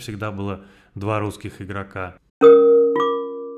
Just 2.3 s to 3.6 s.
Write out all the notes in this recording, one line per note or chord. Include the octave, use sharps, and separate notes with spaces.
C#4 A#4 D#6
F4 D6